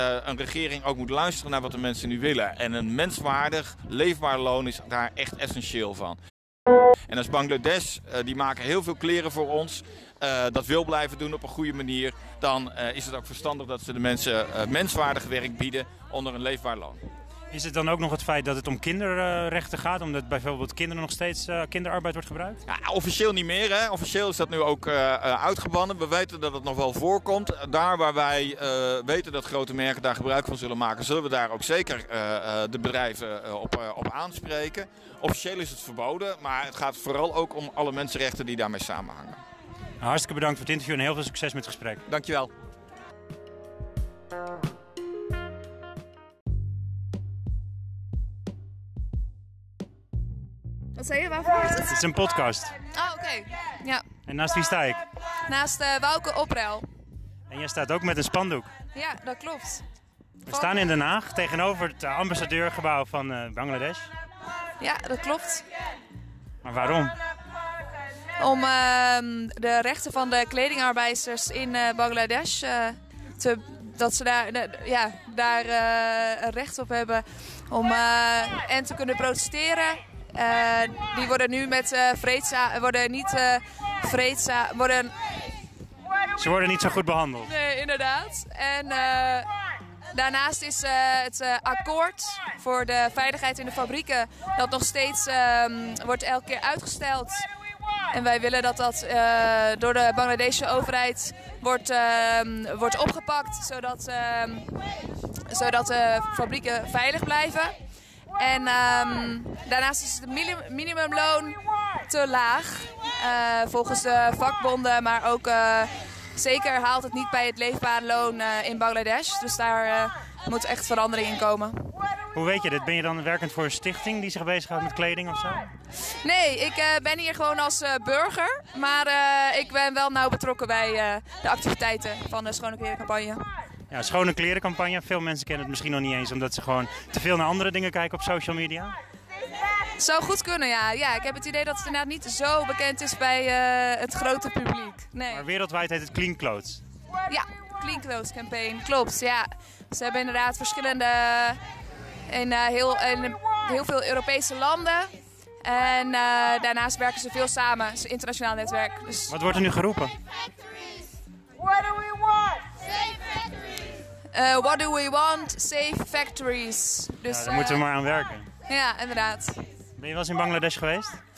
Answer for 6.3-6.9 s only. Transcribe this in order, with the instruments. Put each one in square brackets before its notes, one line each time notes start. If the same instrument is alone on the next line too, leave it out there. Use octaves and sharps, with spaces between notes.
[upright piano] B3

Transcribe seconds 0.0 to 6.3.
een regering ook moet luisteren naar wat de mensen nu willen. En een menswaardig, leefbaar loon is daar echt essentieel van.